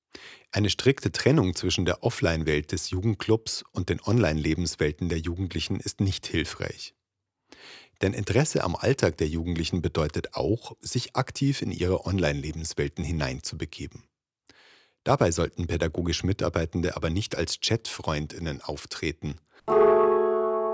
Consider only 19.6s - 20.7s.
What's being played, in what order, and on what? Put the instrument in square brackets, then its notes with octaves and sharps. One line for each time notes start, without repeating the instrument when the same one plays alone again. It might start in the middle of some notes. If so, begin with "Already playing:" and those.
[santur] A3 F#4 G#4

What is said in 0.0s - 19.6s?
Eine strikte Trennung zwischen der Offline-Welt des Jugendclubs und den Online-Lebenswelten der Jugendlichen ist nicht hilfreich. Denn Interesse am Alltag der Jugendlichen bedeutet auch, sich aktiv in ihre Online-Lebenswelten hineinzubegeben. Dabei sollten pädagogisch Mitarbeitende aber nicht als Chatfreundinnen auftreten,